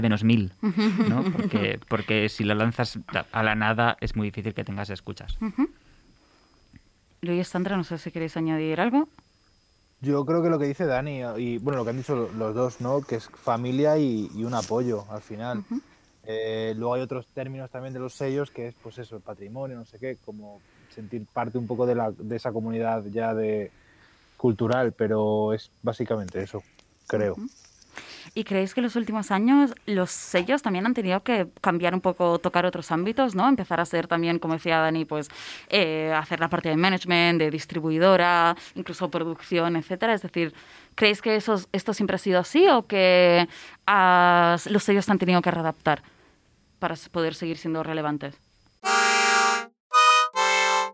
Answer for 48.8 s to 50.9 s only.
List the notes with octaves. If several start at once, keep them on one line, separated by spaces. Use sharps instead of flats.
G#3 A#3 G4
B4 D#5 D#6
G3 A4 C5